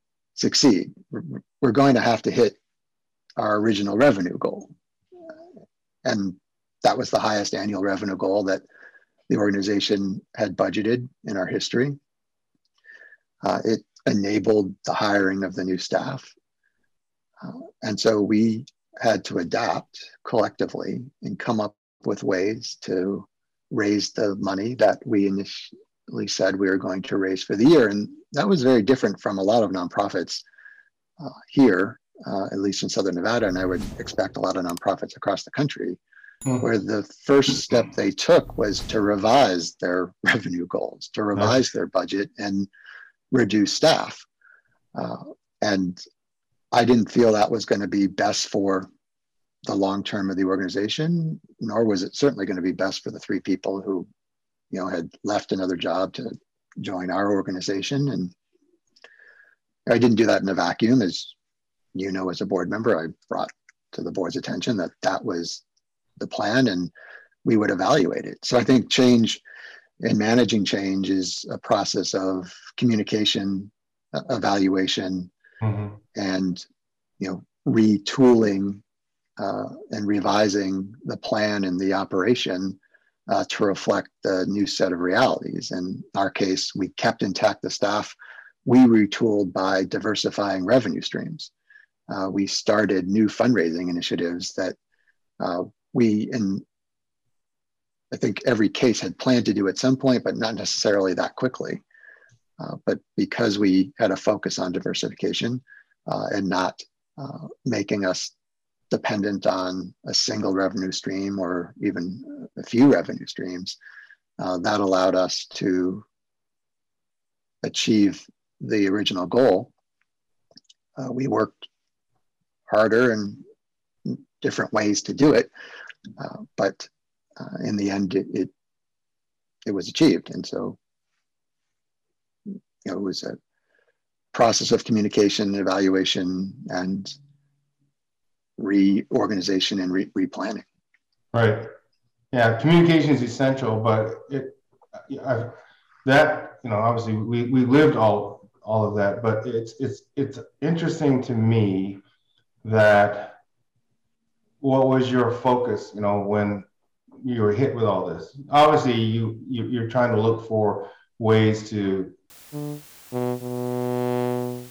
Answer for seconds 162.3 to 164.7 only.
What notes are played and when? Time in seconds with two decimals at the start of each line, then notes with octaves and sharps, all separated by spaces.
162.53 D3
163.12 B2
163.42 B2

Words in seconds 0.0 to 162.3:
succeed. We're going to have to hit our original revenue goal. And that was the highest annual revenue goal that the organization had budgeted in our history. Uh, it enabled the hiring of the new staff. Uh, and so we had to adapt collectively and come up with ways to raise the money that we initially said we were going to raise for the year. And that was very different from a lot of nonprofits uh, here, uh, at least in Southern Nevada. And I would expect a lot of nonprofits across the country, mm-hmm. where the first step they took was to revise their revenue goals, to revise their budget and reduce staff. Uh, and I didn't feel that was going to be best for the long term of the organization, nor was it certainly going to be best for the three people who, you know, had left another job to join our organization. And I didn't do that in a vacuum, as you know, as a board member. I brought to the board's attention that that was the plan, and we would evaluate it. So I think change and managing change is a process of communication, evaluation, mm-hmm. and you know retooling uh, and revising the plan and the operation uh, to reflect the new set of realities. In our case, we kept intact the staff. We retooled by diversifying revenue streams. Uh, we started new fundraising initiatives that uh, we, in I think every case had planned to do at some point, but not necessarily that quickly. Uh, but because we had a focus on diversification uh, and not uh, making us dependent on a single revenue stream or even a few revenue streams, uh, that allowed us to achieve the original goal. Uh, we worked harder and different ways to do it, uh, but in the end, it, it it was achieved, and so you know, it was a process of communication, evaluation, and reorganization and re- replanning. Right. Yeah, communication is essential, but it I've, that you know obviously we, we lived all all of that. But it's it's it's interesting to me that what was your focus? You know, when you were hit with all this. Obviously, you, you are trying to look for ways to